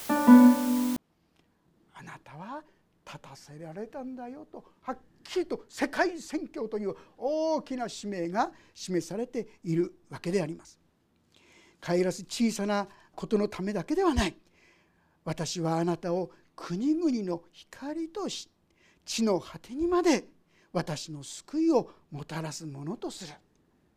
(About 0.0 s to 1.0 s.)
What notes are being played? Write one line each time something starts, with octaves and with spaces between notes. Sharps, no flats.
D4
B3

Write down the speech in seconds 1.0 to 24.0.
あなたは立たせられたんだよとはっきりと世界宣教という大きな使命が示されているわけであります。帰らす小さなことのためだけではない。私はあなたを国々の光とし地の果てにまで私の救いをもたらすものとする。